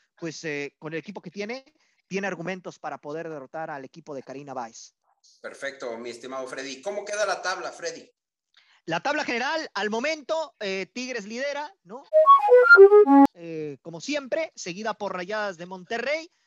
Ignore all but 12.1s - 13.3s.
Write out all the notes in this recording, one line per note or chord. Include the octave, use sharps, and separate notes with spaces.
D#5
C#6
G#5
B4
F6
G4
G#4
C#4